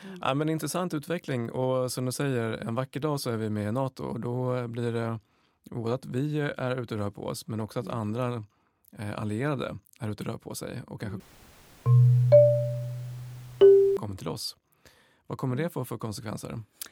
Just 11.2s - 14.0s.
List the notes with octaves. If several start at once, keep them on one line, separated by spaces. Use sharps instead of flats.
B2
D5
G4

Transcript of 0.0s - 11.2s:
Mm. Ja, men intressant utveckling och som du säger, en vacker dag så är vi med i Nato och då blir det både att vi är ute och rör på oss men också att andra eh, allierade är ute och rör på sig och kanske mm.